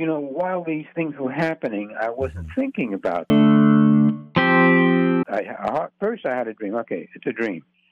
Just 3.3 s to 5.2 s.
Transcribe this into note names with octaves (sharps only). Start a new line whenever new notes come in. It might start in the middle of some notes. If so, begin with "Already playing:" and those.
Already playing: D3 A3 D4
F3 C4 G4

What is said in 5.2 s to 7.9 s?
I uh, first I had a dream. Okay, it's a dream,